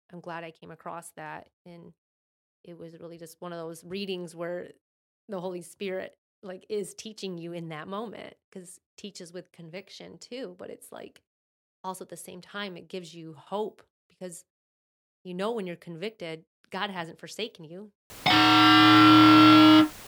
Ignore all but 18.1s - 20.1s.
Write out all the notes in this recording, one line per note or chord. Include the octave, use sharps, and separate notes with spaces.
D#4 F#5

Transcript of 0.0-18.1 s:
I'm glad I came across that, and it was really just one of those readings where the Holy Spirit like is teaching you in that moment because teaches with conviction too. But it's like also at the same time it gives you hope because you know when you're convicted, God hasn't forsaken you.